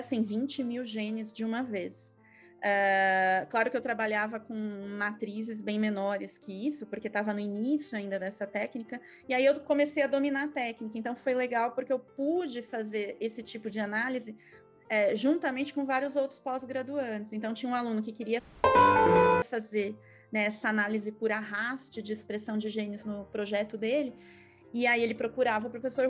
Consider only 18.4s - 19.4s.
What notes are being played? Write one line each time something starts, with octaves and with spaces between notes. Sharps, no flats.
C5
G2 B4
A4
F3
B4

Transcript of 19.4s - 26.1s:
fazer né, essa análise por arraste de expressão de genes no projeto dele, e aí ele procurava o professor